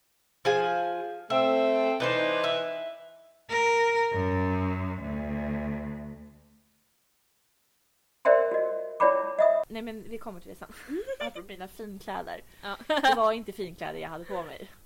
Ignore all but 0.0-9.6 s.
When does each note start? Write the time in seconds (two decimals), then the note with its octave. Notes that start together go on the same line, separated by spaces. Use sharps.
0.45 F3 G#4 G#5
1.30 A3 C4 E5
2.00 E3 D4 D#4 B4 C5 D#5
2.44 E5
3.50 A#4
4.12 F#2
5.01 D2
8.25 A#4 C5 D5 E5 G5 C6
8.52 F#4 D#5
9.00 E4 C#5 D5 G5 B5 D6
9.39 D#5 E5 D#6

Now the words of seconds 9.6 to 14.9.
Nej men vi kommer till det sen. Apropå mina finkläder. Ja. Det var inte finkläder jag hade på mig.